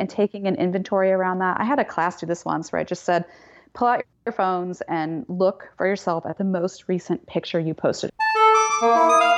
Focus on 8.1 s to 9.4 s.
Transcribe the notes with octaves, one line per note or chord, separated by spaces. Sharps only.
A5
A4
D6
D6
A#3
E4
D#6
F5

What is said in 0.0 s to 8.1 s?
And taking an inventory around that. I had a class do this once where I just said, pull out your phones and look for yourself at the most recent picture you posted